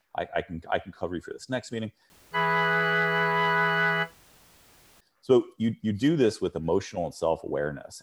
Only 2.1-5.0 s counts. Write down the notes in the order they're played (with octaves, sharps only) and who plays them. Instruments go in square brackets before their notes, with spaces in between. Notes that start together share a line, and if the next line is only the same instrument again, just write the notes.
[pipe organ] E3 G#4 B5 F#6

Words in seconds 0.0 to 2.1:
I, I can i can cover you for this next meeting.